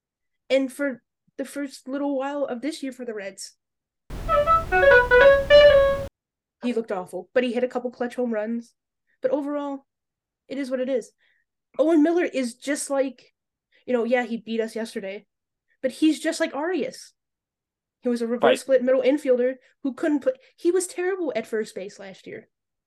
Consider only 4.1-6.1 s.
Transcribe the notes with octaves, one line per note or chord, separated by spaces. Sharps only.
E5
D5
E5
F#4
C#5
B4
B4
C#5
D5
D5
C#5